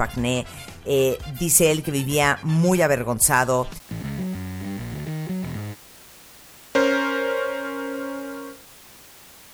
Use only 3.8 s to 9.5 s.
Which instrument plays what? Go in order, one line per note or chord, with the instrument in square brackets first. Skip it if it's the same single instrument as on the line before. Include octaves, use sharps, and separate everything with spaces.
[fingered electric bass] A1
C#2
F#3
F#2
G2
A#1
D2
D#3
F#3
E1
G#2
[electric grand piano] C#4 A#4 C5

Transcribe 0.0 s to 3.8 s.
acné. Eh, dice él que vivía muy avergonzado,